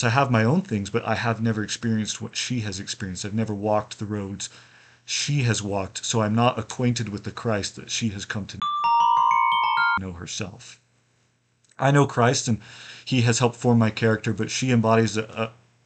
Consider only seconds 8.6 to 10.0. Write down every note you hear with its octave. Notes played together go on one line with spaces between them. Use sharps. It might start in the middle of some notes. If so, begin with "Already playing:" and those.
D6
A#5
B5
C6
C#7
G7
A5
F6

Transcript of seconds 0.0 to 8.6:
I have my own things, but I have never experienced what she has experienced. I've never walked the roads she has walked, so I'm not acquainted with the Christ that she has come to